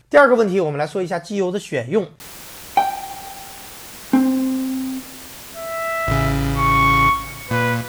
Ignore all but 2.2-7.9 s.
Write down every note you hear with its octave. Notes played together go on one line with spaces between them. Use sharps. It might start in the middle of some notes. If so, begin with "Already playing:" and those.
G5
C4
E5
A1 C#3
C#6
A#2 B4